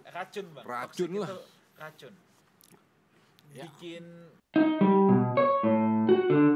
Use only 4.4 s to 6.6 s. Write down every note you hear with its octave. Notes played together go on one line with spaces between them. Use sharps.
D#4
G3
B2
C#5
A2
F#4
D3